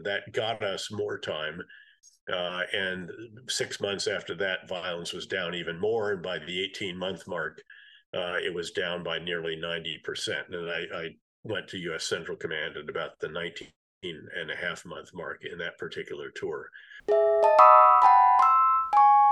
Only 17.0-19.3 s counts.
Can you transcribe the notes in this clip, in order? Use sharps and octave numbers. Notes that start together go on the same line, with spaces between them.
G#4 E5
D#5 A5
F#5 B5 C#6 D#6 E6
F#5 G5 A5 B5
C6 E6
G#5 C#6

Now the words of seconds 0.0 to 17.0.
That got us more time. Uh, and six months after that, violence was down even more. And by the 18 month mark, uh, it was down by nearly 90%. And I, I, went to U.S. Central Command at about the 19 and a half month mark in that particular tour.